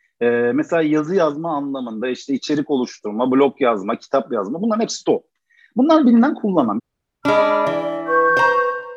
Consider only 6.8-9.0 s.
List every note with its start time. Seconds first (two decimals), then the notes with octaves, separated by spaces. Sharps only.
7.25 G#3 D4 B5 F6
7.67 E3 D5
8.07 B4 C#6 G6
8.37 C5 A#5